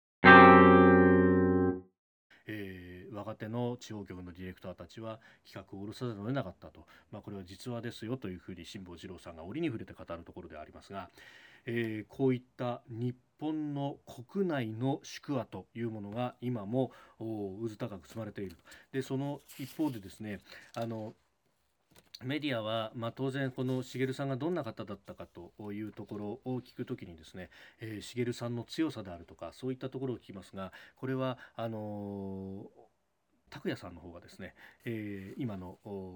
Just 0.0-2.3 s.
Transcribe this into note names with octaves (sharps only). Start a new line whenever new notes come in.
F#2 C4 G4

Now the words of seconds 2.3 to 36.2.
えー、若手の地方局のディレクターたちは企画を下ろさざるを得なかったと、まあ、これは実話ですよというふうに辛坊治郎さんが折に触れて語るところでありますが、えー、こういった日本の国内の宿舎というものが今も渦高く積まれているでその一方でですねあのメディアは、まあ、当然この茂さんがどんな方だったかというところを聞くときにですね、えー、茂さんの強さであるとかそういったところを聞きますがこれはあのー拓也さんの方がですね、えー、今の